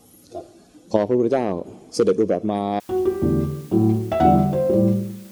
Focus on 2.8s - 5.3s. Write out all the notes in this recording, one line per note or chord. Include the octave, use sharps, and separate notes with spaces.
F#4
G4
E2 D3 A3
A2 F#3 A3
E5
E2 D3 G3 F#5
C5
A2 G3